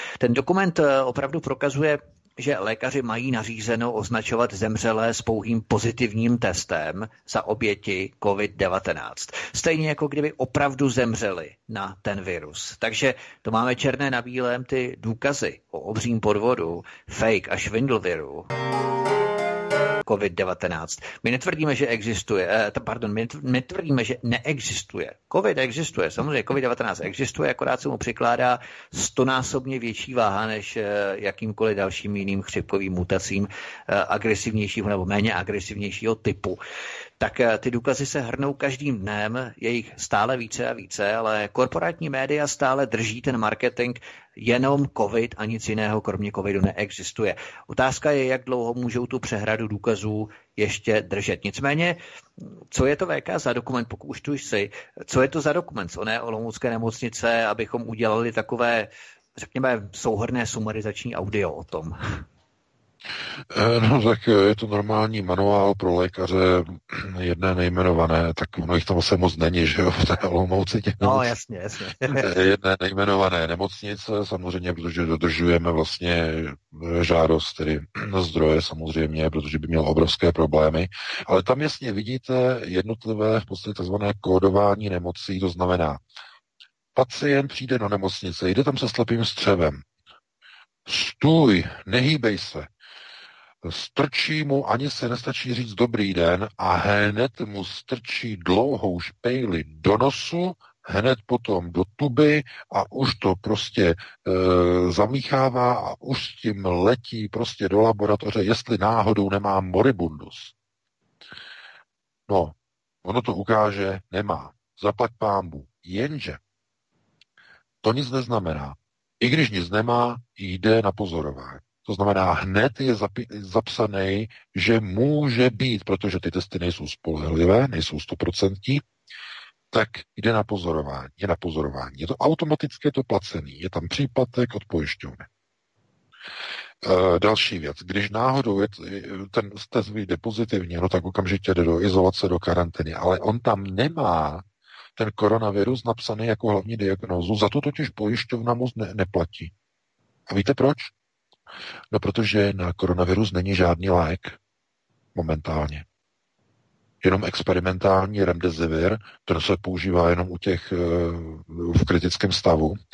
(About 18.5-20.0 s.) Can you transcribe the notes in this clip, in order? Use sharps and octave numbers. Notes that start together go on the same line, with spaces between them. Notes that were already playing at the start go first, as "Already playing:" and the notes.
Already playing: C3 G3 A#3
G#4
D3 F3 G#3 G4
F4
D3 G#3 D4